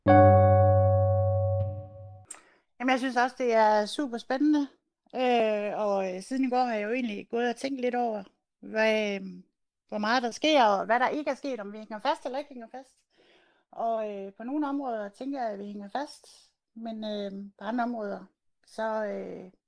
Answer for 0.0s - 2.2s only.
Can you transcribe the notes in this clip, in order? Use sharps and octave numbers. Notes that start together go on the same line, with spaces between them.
G2 C#5 F#5